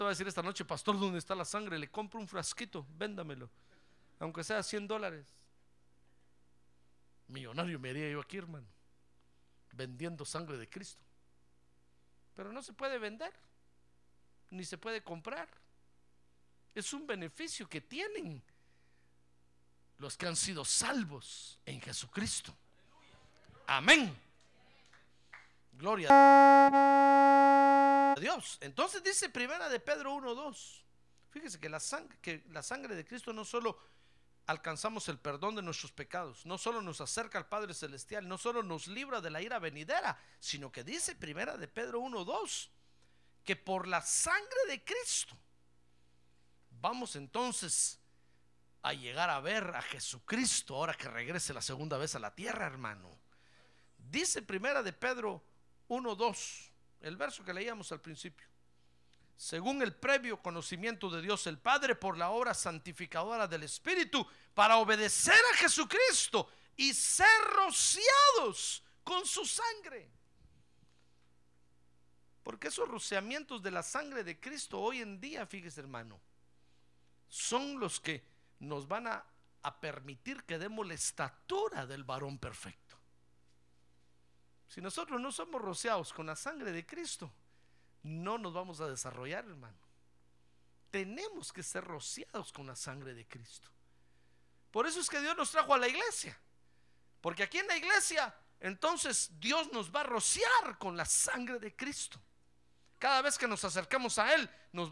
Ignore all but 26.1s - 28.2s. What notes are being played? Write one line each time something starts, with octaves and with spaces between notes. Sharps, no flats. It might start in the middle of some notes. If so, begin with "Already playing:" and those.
Already playing: C#4
C#4